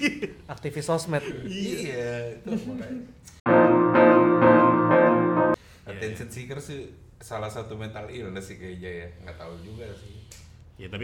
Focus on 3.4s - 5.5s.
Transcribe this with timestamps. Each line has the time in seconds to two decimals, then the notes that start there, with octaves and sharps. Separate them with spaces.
3.46 A#2 F3 D#4
3.94 A#2 F3 D#4
4.41 A#2 F3 D#4
4.89 A#2 F3 D#4
5.37 F3 D#4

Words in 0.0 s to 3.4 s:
aktivis sosmed. iya, itu makanya.